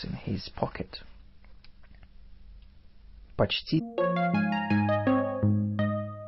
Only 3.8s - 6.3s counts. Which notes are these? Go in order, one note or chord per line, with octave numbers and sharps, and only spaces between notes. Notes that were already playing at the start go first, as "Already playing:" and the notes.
Already playing: A#3
F3 C#5
F5
G#2 G#5
A#5
G#2 G#5
D#5
C4 C#5
G#2
G#2 D#5